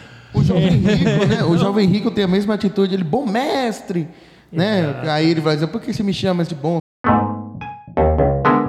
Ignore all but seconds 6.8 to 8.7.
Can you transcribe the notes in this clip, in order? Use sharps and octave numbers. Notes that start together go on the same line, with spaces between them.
G#2 A3 B3
G#5
D#2
C#2
D3 G#3 B3 A#4 E5